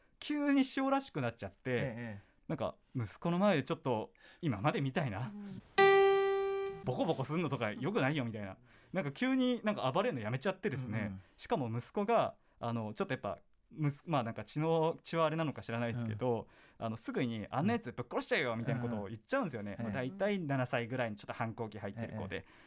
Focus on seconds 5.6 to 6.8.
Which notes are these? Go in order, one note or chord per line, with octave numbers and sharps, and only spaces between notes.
G4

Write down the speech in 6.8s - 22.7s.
ボコボコするのとかよくないよみたいな。なんか急になんか暴れるのやめちゃってですね、しかも息子があのちょっとやっぱ息まあなんか血の血はあれなのか知らないですけど、あのすぐにあんなやつぶっ殺しちゃうよみたいなことを言っちゃうんですよね、うん。うん大体7歳ぐらいにちょっと反抗期入ってる子で,、